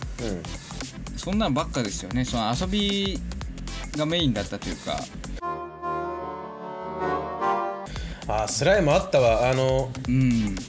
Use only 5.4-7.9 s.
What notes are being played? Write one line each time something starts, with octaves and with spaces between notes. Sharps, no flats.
D#2 F4
D#2
D#2 F4
F#3
D3
A3
F#3
D#2
D3 F#4
A#3
G3 F4 G4
G3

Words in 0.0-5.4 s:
うん。そんなんばっかですよね。その遊びがメインだったというか。